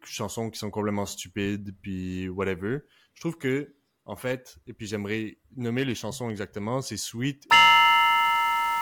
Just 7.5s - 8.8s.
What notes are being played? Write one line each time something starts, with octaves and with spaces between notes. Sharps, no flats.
A#5 E6 A6 C7 F7 F#7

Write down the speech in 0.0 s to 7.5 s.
chansons qui sont complètement stupides, puis whatever. Je trouve que en fait, et puis j'aimerais nommer les chansons exactement, c'est Sweet,